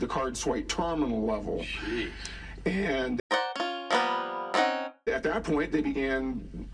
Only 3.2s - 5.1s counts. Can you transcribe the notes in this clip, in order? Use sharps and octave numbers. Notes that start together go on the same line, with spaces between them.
A#4 C5 D5 F#5
C#4 F4
F3 G3 A#3 B3 B4
G3 C4 C#4 D#4 F#5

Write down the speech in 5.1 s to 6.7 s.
at that point, they began